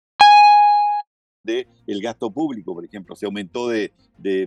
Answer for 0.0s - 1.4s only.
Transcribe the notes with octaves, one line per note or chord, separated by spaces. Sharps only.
G#5